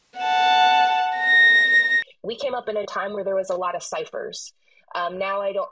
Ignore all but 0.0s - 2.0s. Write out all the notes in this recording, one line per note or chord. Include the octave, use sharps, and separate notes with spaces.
F#5 A5
A#6